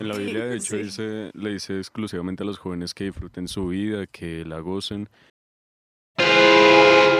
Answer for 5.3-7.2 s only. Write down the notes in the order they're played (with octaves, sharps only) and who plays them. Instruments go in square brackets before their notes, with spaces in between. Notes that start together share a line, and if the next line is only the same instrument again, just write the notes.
[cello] E4 G#4 [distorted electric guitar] F4 B4 [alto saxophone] C5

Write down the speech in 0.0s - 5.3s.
En la Biblia, de hecho, Sí. dice, le dice exclusivamente a los jóvenes que disfruten su vida, que la gocen,